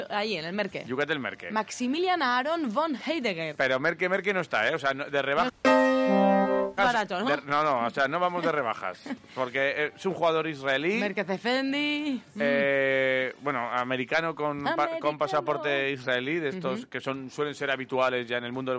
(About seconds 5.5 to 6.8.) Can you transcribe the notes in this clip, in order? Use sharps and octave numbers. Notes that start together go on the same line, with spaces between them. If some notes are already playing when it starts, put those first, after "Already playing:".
C4 D#5 A5
G3
G3 C5